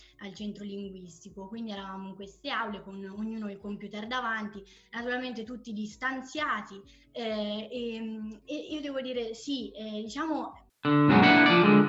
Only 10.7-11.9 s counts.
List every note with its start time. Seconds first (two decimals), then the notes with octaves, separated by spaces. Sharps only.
10.85 D3
11.08 B1 F#2 F#3 G#3 F#4
11.22 A#3 D4 E4 F#5
11.46 F3 D5
11.63 D3 G#3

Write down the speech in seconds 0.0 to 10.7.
al centro linguistico, quindi eravamo in queste aule con ognuno il computer davanti, naturalmente tutti distanziati eh, e, e, io devo dire sì, eh, diciamo